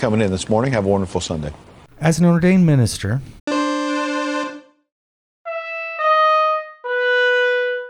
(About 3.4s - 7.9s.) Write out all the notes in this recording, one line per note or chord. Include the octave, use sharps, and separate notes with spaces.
D4 C5
E5
D#5
B4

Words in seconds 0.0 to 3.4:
coming in this morning. Have a wonderful Sunday. As an ordained minister,